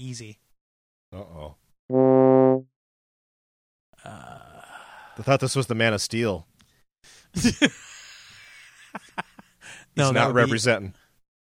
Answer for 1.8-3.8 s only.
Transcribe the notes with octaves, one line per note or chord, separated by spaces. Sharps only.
C3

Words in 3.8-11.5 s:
Uh, I thought this was the Man of Steel. He's no, that not would be- representing.